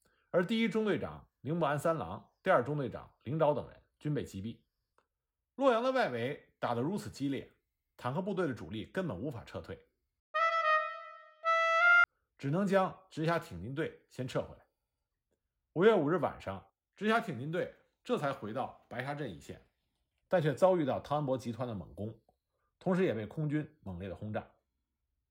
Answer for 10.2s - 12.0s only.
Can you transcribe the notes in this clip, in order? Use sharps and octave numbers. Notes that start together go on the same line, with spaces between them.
D#5
E5
E5
D#5
E5
F5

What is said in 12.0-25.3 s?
只能将直辖挺进队先撤回来。五月五日晚上，直辖挺进队这才回到白沙镇一线，但却遭遇到汤恩伯集团的猛攻，同时也被空军猛烈的轰炸。